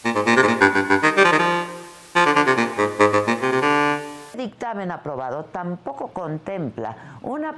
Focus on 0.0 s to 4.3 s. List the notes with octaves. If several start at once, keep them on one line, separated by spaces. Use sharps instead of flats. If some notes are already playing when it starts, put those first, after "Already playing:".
A#2
G#2
A#2
C3
G#2
A#2
G2
G2
G2
D#3
G3
F3
D#3
F3
F3
D3
D3
C3
A#2
G#2
G#2
G#2
A#2
C3
C3
D3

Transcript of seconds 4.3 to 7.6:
dictamen aprobado tampoco contempla una